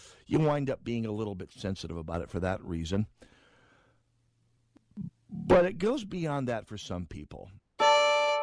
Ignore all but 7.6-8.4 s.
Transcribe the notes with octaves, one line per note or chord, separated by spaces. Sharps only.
A4 D5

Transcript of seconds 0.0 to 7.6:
you wind up being a little bit sensitive about it for that reason. But it goes beyond that for some people.